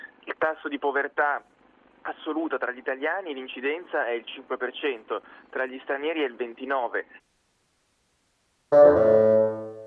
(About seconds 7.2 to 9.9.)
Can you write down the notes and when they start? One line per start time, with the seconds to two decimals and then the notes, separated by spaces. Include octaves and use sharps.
8.72 D3
8.84 F2
8.95 A2